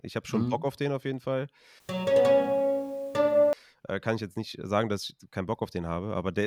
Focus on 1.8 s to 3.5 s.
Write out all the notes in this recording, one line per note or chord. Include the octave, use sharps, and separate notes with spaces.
F#3
C#4
B3
C#4
D4